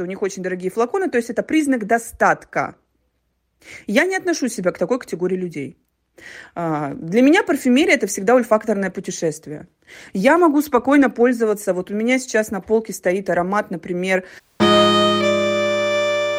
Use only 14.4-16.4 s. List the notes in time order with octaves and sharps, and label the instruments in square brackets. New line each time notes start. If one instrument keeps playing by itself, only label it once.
[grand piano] G#2 F3 G#3 [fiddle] D#5
[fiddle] D5